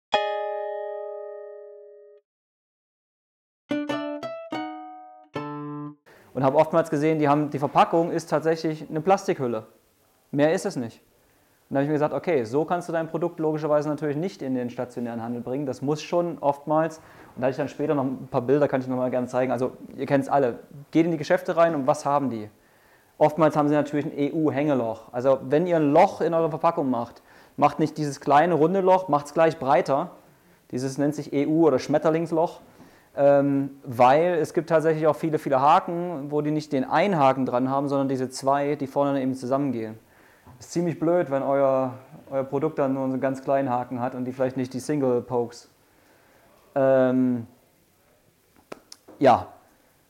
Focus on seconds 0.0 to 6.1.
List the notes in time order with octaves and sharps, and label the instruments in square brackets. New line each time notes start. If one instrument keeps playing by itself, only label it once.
[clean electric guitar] G#4 D5 D#5 G#5
[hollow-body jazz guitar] D4
D4 D5 E5
E5
D#4 F#5
D3 A4 A5